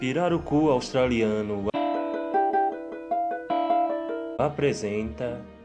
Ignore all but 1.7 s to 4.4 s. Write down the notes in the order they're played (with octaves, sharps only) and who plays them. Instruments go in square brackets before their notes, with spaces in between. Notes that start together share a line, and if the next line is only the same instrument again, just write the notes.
[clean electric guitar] D4 E4 [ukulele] F5
[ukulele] B4
B4
G4
G4
B4
B4
F5
B4
[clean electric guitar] D4 E4 [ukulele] F5
[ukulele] F5
D5
A#4